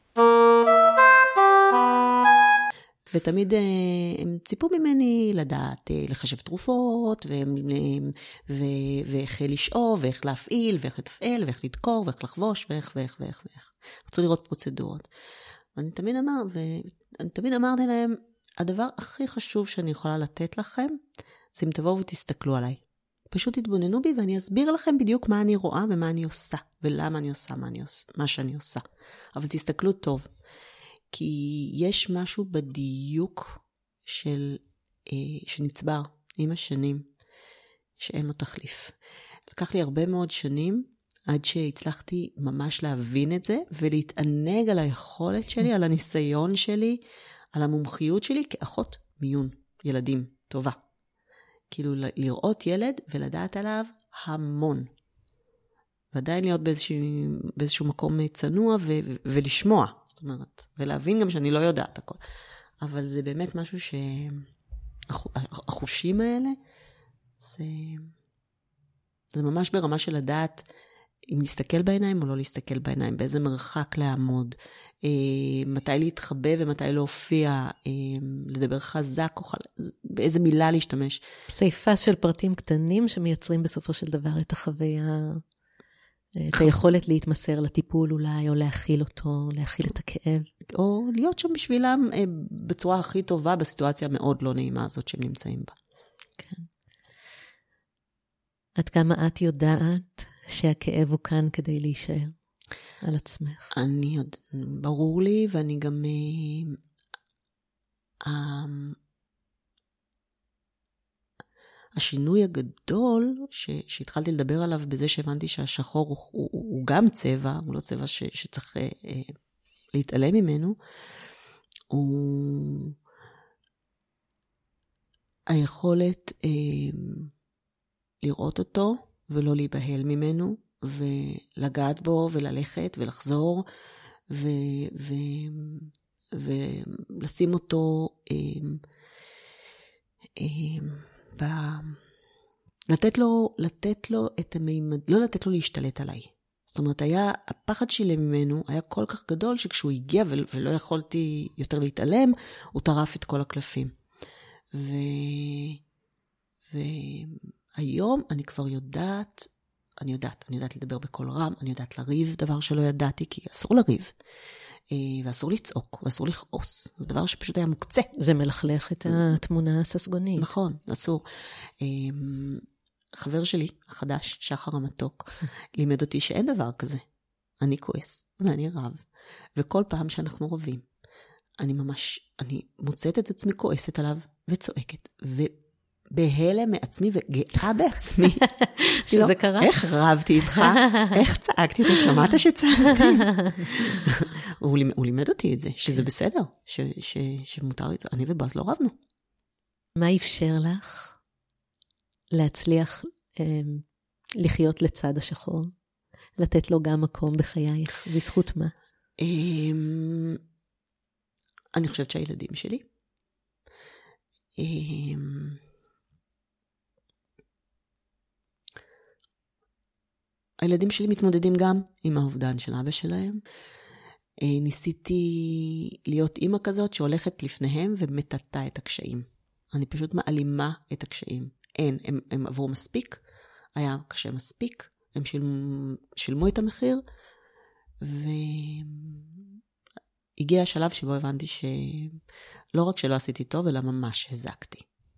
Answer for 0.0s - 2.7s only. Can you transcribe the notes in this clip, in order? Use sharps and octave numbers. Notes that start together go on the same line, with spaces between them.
A#3
E5
C5
G4
B3
G#5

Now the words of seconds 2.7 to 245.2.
ותמיד אה, הם ציפו ממני לדעת אה, לחשב תרופות, ואיך לשאוב, ואיך להפעיל, ואיך לתפעל, ואיך לדקור, ואיך לחבוש, ואיך ואיך ואיך ואיך. רצו לראות פרוצדורות. ואני תמיד אמר, ואני תמיד אמרתי להם, הדבר הכי חשוב שאני יכולה לתת לכם, זה אם תבואו ותסתכלו עליי. פשוט תתבוננו בי ואני אסביר לכם בדיוק מה אני רואה ומה אני עושה, ולמה אני עושה מה, אני עושה, מה שאני עושה. אבל תסתכלו טוב. כי יש משהו בדיוק של, אה, שנצבר עם השנים, שאין לו תחליף. לקח לי הרבה מאוד שנים עד שהצלחתי ממש להבין את זה ולהתענג על היכולת שלי, על הניסיון שלי, על המומחיות שלי כאחות מיון ילדים טובה. כאילו לראות ילד ולדעת עליו המון. ועדיין להיות באיזשהו, באיזשהו מקום צנוע ו, ולשמוע, זאת אומרת, ולהבין גם שאני לא יודעת הכל. אבל זה באמת משהו שהחושים האלה, זה, זה ממש ברמה של לדעת אם להסתכל בעיניים או לא להסתכל בעיניים, באיזה מרחק לעמוד, אה, מתי להתחבא ומתי להופיע, אה, לדבר חזק או חלק, באיזה מילה להשתמש. פסיפס של פרטים קטנים שמייצרים בסופו של דבר את החוויה את היכולת להתמסר לטיפול אולי, או להכיל אותו, להכיל את הכאב. או להיות שם בשבילם אה, בצורה הכי טובה בסיטואציה המאוד לא נעימה הזאת שהם נמצאים בה. כן. עד כמה את יודעת שהכאב הוא כאן כדי להישאר על עצמך? אני יודע, ברור לי, ואני גם... השינוי הגדול ש, שהתחלתי לדבר עליו בזה שהבנתי שהשחור הוא, הוא, הוא גם צבע, הוא לא צבע ש, שצריך אה, אה, להתעלם ממנו, הוא היכולת אה, לראות אותו ולא להיבהל ממנו ולגעת בו וללכת ולחזור ו, ו, ולשים אותו אה, אה, ב... לתת לו, לתת לו את המימד, לא לתת לו להשתלט עליי. זאת אומרת, היה, הפחד שלי ממנו היה כל כך גדול, שכשהוא הגיע ולא יכולתי יותר להתעלם, הוא טרף את כל הקלפים. ו... והיום אני כבר יודעת, אני יודעת, אני יודעת לדבר בקול רם, אני יודעת לריב, דבר שלא ידעתי, כי אסור לריב. אה, ואסור לצעוק, ואסור לכעוס. זה דבר שפשוט היה מוקצה. זה מלכלך את התמונה הססגונית. נכון, אסור. אה, חבר שלי החדש, שחר המתוק, לימד אותי שאין דבר כזה. אני כועס, ואני רב, וכל פעם שאנחנו רבים, אני ממש, אני מוצאת את עצמי כועסת עליו, וצועקת, ובהלם מעצמי וגאה בעצמי. שזה לא, קרה? איך רבתי איתך? איך צעקתי? אתה שמעת שצעקתי? הוא, הוא לימד אותי את זה, שזה. בסדר, ש, ש, שמותר לי, אני ובאז לא רבנו. מה אפשר לך להצליח אה, לחיות לצד השחור? לתת לו גם מקום בחייך, בזכות מה? אה, אני חושבת שהילדים שלי. אה, הילדים שלי מתמודדים גם עם האובדן של אבא שלהם. אה, ניסיתי להיות אימא כזאת שהולכת לפניהם ומטאטה את הקשיים. אני פשוט מעלימה את הקשיים. אין, הם, הם עברו מספיק, היה קשה מספיק, הם שילמו, שילמו את המחיר, והגיע השלב שבו הבנתי שלא רק שלא עשיתי טוב, אלא ממש הזקתי.